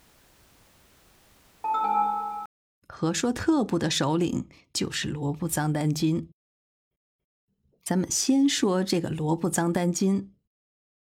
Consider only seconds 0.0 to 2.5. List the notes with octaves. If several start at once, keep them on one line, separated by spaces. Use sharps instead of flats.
A5
E6
G#5